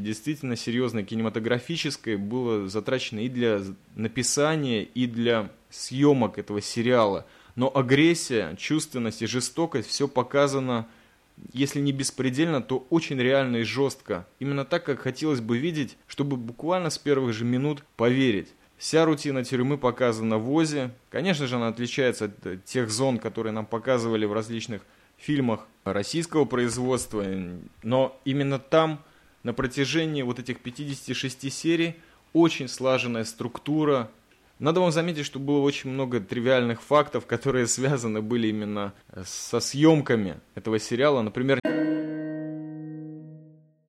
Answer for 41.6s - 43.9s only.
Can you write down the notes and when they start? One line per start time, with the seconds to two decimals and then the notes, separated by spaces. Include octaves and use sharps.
41.65 D#3 B3 D#4